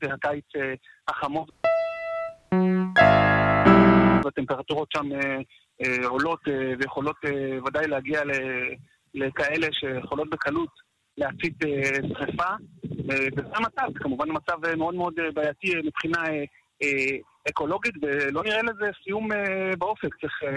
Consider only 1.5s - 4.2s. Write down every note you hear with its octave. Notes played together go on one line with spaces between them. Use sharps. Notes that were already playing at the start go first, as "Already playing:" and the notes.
E5
F#3
G#1 E5 F5 G#6
B1 G3 E4 E6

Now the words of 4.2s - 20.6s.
והטמפרטורות שם עולות ויכולות ודאי להגיע לכאלה שיכולות בקלות להצית שרפה. וזה המצב, כמובן מצב מאוד מאוד בעייתי מבחינה אקולוגית, ולא נראה לזה סיום באופק. צריך